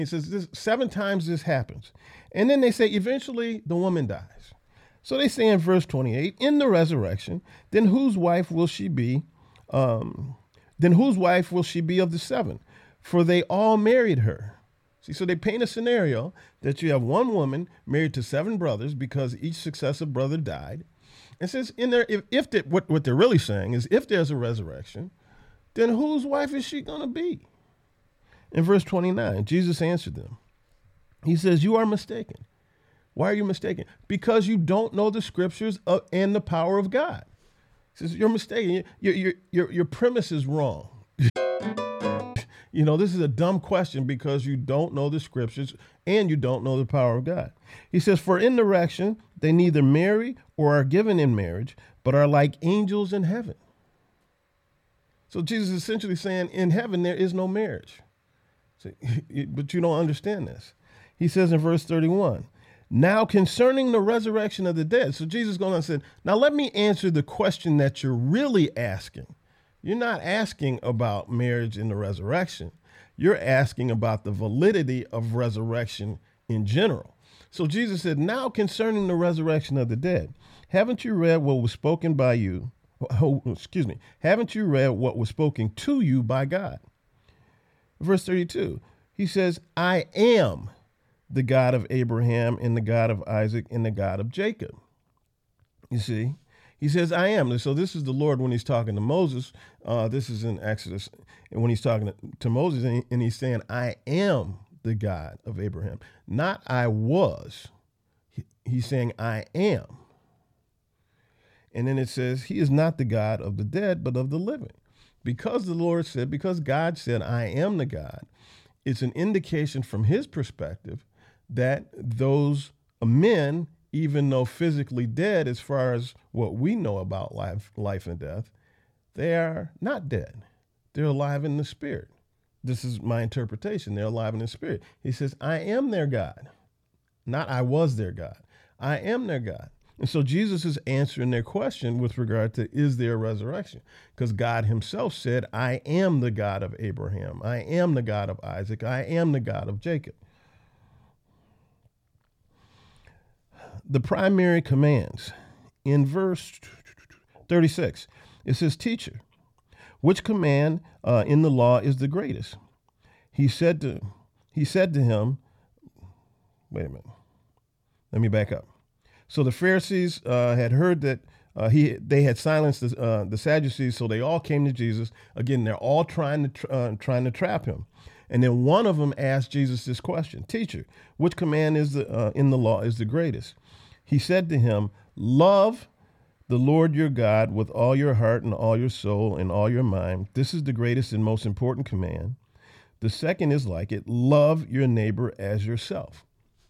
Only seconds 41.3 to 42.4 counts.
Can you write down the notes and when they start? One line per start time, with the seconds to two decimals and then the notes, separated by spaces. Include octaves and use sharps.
41.36 F#4 C5 D#5 E5
41.60 B2 G3 A3
41.77 B4 D5
42.00 D#2 G#2 D3 A#4 B4 C#5
42.19 B3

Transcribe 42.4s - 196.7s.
you know, this is a dumb question because you don't know the scriptures and you don't know the power of God. He says, For in direction, they neither marry or are given in marriage, but are like angels in heaven. So Jesus is essentially saying, in heaven, there is no marriage. But you don't understand this. He says in verse 31, now concerning the resurrection of the dead. So Jesus goes on and said, now let me answer the question that you're really asking. You're not asking about marriage and the resurrection. You're asking about the validity of resurrection in general. So Jesus said, Now concerning the resurrection of the dead, haven't you read what was spoken by you oh, excuse me, haven't you read what was spoken to you by God? Verse 32, he says, I am the God of Abraham and the God of Isaac and the God of Jacob. You see, he says, I am. So this is the Lord when he's talking to Moses. Uh, this is in Exodus. And when he's talking to, Moses and, he, and he's saying, I am the God of Abraham, not I was. He, he's saying, I am. And then it says, He is not the God of the dead, but of the living. Because the Lord said, because God said, I am the God, it's an indication from His perspective that those men, even though physically dead, as far as what we know about life, life and death, they are not dead. They're alive in the spirit. This is my interpretation. They're alive in the spirit. He says, I am their God, not I was their God. I am their God. And so Jesus is answering their question with regard to is there a resurrection? Because God himself said, I am the God of Abraham. I am the God of Isaac. I am the God of Jacob. The primary commands in verse 36, it says, Teacher, which command uh, in the law is the greatest? He said to he said to him, wait a minute. Let me back up. So the Pharisees uh, had heard that uh, he they had silenced the, uh, the Sadducees, so they all came to Jesus. Again, they're all trying to uh, trying to trap him. And then one of them asked Jesus this question: "Teacher, which command is the uh, in the law is the greatest?" He said to him, "Love the Lord your God with all your heart and all your soul and all your mind. This is the greatest and most important command. The second is like it: love your neighbor as yourself."